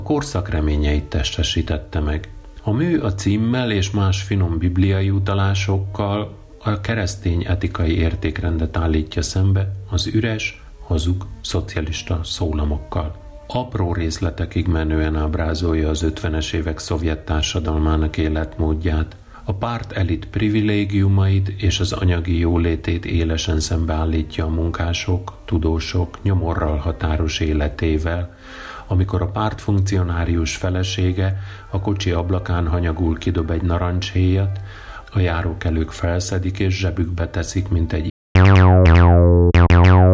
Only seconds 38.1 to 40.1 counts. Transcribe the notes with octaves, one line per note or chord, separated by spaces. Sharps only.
F#2
G2
F#2
E2
F2
F2
F2
F#2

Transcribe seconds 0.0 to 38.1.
korszak reményeit testesítette meg. A mű a címmel és más finom bibliai utalásokkal a keresztény etikai értékrendet állítja szembe az üres, hazug, szocialista szólamokkal. Apró részletekig menően ábrázolja az 50-es évek szovjet társadalmának életmódját, a párt elit privilégiumait és az anyagi jólétét élesen szembeállítja a munkások, tudósok nyomorral határos életével, amikor a párt funkcionárius felesége a kocsi ablakán hanyagul kidob egy narancshéjat, a járókelők felszedik és zsebükbe teszik, mint egy